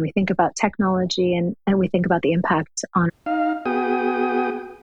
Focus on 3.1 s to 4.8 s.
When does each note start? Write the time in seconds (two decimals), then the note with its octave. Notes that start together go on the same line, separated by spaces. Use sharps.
3.26 D#4 F5
3.66 B3 F#4 G#4 G5 D#6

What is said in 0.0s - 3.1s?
we think about technology and, and we think about the impact on